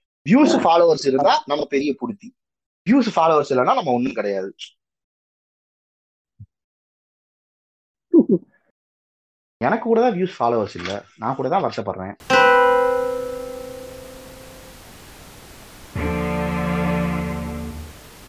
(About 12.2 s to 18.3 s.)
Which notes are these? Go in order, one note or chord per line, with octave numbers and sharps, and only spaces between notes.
C4 B4
D#2 D3 F3